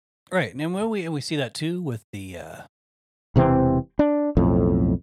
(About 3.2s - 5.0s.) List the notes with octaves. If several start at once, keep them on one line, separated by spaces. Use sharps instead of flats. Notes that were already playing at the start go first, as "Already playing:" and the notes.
E1 C3 E3 C4
D4
B1 F2 A2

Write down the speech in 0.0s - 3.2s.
Right. And when we we see that too with the uh